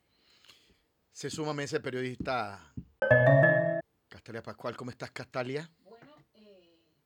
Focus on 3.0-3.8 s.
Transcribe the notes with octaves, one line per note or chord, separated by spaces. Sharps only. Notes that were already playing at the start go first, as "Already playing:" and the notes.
C#5
B2 D#5
C#3 E5
E3 D#5